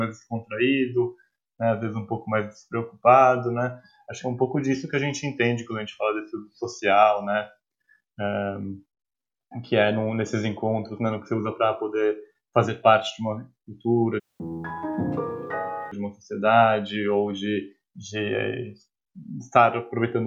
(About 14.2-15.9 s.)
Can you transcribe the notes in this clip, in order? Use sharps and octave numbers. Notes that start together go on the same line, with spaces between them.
E2
G#5 B5 G#6
D#4
F2 A#2 D3 F3
G#4 A#4 B4 D6
C#5 E5 G#5 D#6 F#6 A#6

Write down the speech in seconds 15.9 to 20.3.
de uma sociedade ou de de estar aproveitando